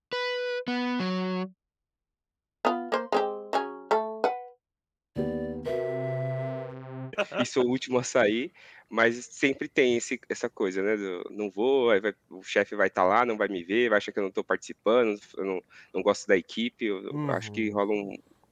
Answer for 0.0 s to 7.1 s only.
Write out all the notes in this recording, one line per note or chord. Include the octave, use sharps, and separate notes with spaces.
B4
B3
F#3
B3 F4
A#3 C5
G#3 C4 G4
F#3 C#4 G#4
A3 A4
B4 F#5
D#2 B3 G4 D5
C3 F#4 A#4 B4 E5